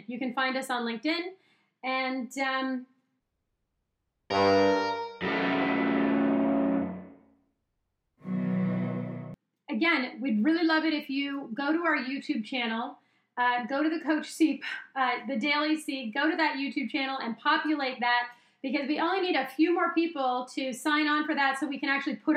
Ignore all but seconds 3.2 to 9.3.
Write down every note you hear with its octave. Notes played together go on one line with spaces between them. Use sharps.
G2 A#4
F#2 A3
B2 D#3 E3 F#3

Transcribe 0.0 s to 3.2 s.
You can find us on LinkedIn. And um,